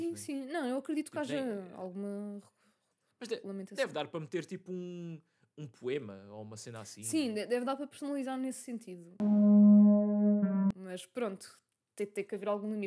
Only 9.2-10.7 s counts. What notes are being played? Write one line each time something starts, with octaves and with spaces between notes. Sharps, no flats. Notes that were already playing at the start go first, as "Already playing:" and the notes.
Already playing: G#3
G3